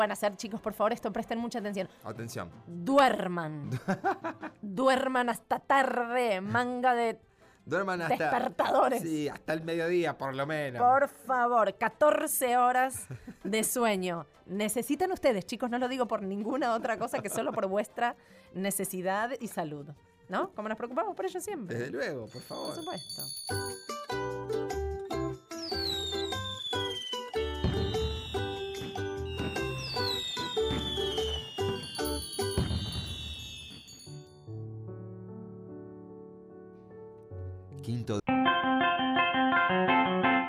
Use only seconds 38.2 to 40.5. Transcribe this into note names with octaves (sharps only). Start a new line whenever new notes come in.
C4
F4 C5
C4
F4 C5
C4
F4 C5
C4
F4 C5
F#3
C4 F4 A4
F#3
C4 F4 A4